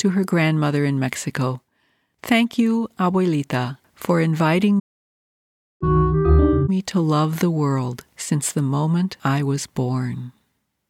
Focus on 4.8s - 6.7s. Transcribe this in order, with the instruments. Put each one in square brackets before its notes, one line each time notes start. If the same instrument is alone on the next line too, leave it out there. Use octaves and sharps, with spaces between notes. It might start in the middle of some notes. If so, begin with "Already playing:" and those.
[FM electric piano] C2 F#2 [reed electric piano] D#3 [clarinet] F#4
[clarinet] G4
[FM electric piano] D2 F4 D#6
D4 D#4
F2 C#3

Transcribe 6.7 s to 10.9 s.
me to love the world since the moment I was born.